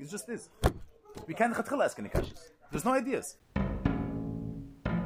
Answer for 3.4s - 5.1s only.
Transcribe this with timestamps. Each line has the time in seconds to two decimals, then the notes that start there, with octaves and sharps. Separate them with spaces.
3.56 F#1 C2
3.85 D#1 A1 C3 C#4
4.85 A1 F3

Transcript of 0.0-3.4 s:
It's just this. We can't ask any kashas. There's no ideas.